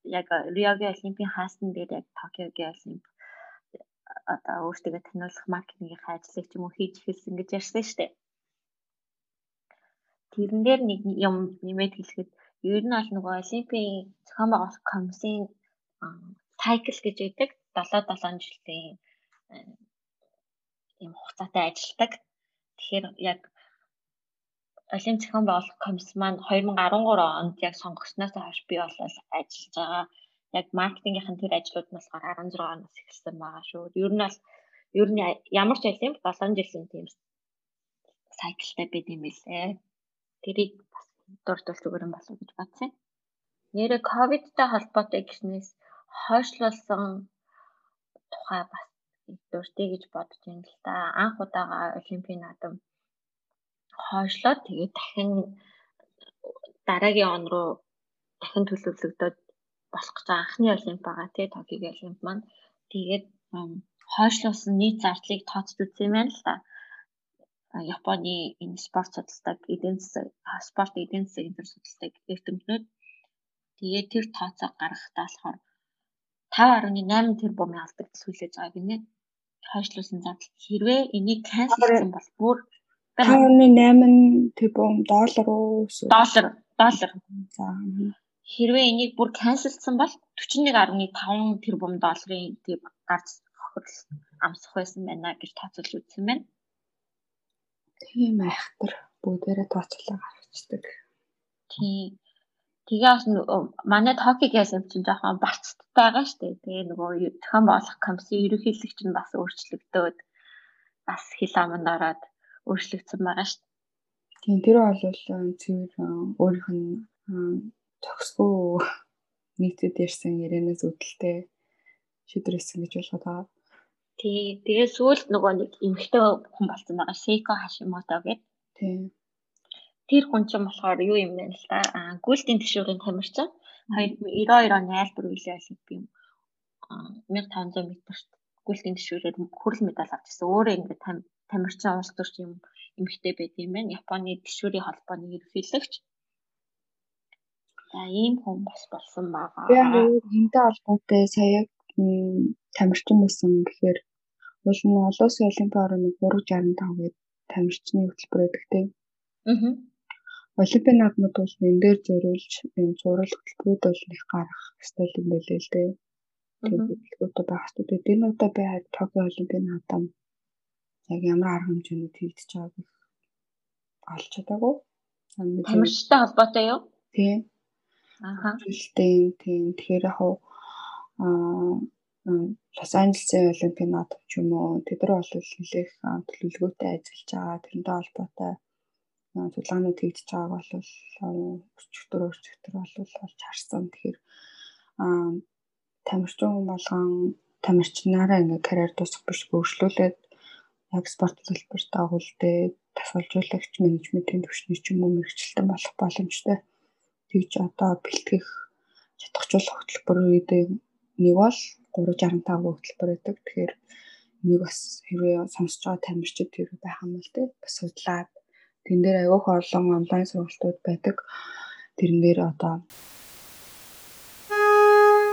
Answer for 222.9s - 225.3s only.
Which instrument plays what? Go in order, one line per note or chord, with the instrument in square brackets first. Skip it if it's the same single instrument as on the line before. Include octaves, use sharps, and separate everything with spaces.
[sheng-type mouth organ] G#4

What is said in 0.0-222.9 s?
яг Риогийн Олимпийн хаасан дээр яг Токиогийн Олимп одоо өөртөө таниулах маркетингийн ажлыг ч юм уу хийж эхэлсэн гэж ярьсан шүү дээ. Тэрэн дээр нэг юм нэмээд хэлэхэд ер нь аль нөгөө Олимпийн зохион байгуулах комиссийн cycle гэж байдаг 7 7 жилийн ийм хугацаатай ажилладаг. Тэгэхээр яг Олимп зохион байгуулах комисс маань 2013 онд яг сонгогчноос хойш би болол ажиллаж байгаа. Яг маркетингийнхэн тэр ажлууд нь болохоор 16 оноос эхэлсэн байгаа шүү. Ер нь бол ер нь ямар ч Олимп 7 жилийн тийм сайклтай байд юм билээ. Тэрийг бас дурдвал зүгээр юм болов гэж бодсон. Нэрэ ковидтай холбоотой гэснээс хойшлуулсан тухай бас дуртай гэж бодож байна л да. Анх удаага Олимпийн наадам хойшлоод тэгээд дахин дараагийн он руу дахин төлөвлөгдөд болох гэж анхны олимп байгаа тий Токиогийн олимп маань тэгээд хойшлуулсан нийт зардлыг тооцож үзсэн юм байна л да. Японы энэ спорт судалдаг эдийн засаг спорт эдийн засаг энэ судалдаг эрдэмтнүүд тэгээд тэр тооцоо гаргахтаа болохоор 5.8 тэрбумын алдагдал хүлээж байгаа гинэ. Хойшлуулсан зардал хэрвээ энийг канселсан бол бүр 5.8 тэрбум доллар уу доллар доллар. За хэрвээ энийг бүр канселсан бол 41.5 тэрбум долларын тийм гарц хохирол амсах байсан байна гэж тооцоолж үзсэн байна. Тийм айхтар бүгдээрээ тооцоолоо гаргацдаг. Тийм. Тэгээ бас манай Токигийн юм чинь жоохон барцтай байгаа шүү дээ. Тэгээ нөгөө зохион болгох комиссийн ерөнхийлөгч нь бас өөрчлөгдөөд бас хил аманд ороод өөрчлөгдсөн байгаа шүү дээ. Тийм тэр бол цэвэр өөрийнх нь төгсгөө нийтэд ярьсан ярианаас үүдэлтэй шийдвэр хийсэн гэж болгоод байгаа. Тий. Тэгээ сүүлд нөгөө нэг эмэгтэй хүн болсон байгаа. Сейко Хашимото гэдэг. Тий. Тэр хүн чинь болохоор юу юм бэ л та? Аа, гүйлтийн тишүүрийн тамирчин. 2092 оны айлбар үеийн олимпик юм. 1500 м-т гүйлтийн тишүүрээр хүрэл медаль авчихсан. Өөрөө ингээд тамирчин улс төрч юм эмэгтэй байд юм байна. Японы тишүүрийн холбооны ерөнхийлөгч. За ийм хүн бас болсон байгаа. Би яг энэтэй холбоотой сая тамирчин байсан гэхээр уул нь олон улсын олимпийн орны 365 гээд тамирчны хөтөлбөр тийм. Аа. Олимпийн наадмууд бол энэ дээр зориулж энэ зураг хөтөлбөрүүд бол их гарах ёстой юм байлээ л дээ. Тийм хөтөлбөрүүд байх хэрэгтэй. Энэ удаа би Токио олимпийн наадам яг ямар арга хэмжээнүүд хийгдэж байгааг олж чадаагүй. Тамирчтай холбоотой юу? Тийм. Аха. Тийм тийм. Тэгэхээр яг аа Лос Анжелесийн олимпийн наадам ч юм уу тэд нар бол нэлээх төлөвлөгөөтэй ажиллаж байгаа. Тэрнтэй холбоотой судалгаанууд хийгдэж байгааг бол өчигдөр өчигдөр бол олж харсан. Тэгэхээр тамирчин болгон тамирчнаараа ингээ карьер дуусгах биш өөрчлөлөөд яг спорт төлбөрт агуулдаг тасгалжуулагч менежментийн түвшний ч юм уу мэрэгчлэлтэн болох боломжтой. Тэгж одоо бэлтгэх чадахжуулах хөтөлбөрүүдийн нэг бол 365 хөтөлбөр байдаг. Тэгэхээр нэг бас хэрвээ сонсож байгаа тамирчид хэрвээ байх юм бол тэ бас судлаад тэн дээр аягүй олон онлайн сургалтууд байдаг. Тэрэн дээр одоо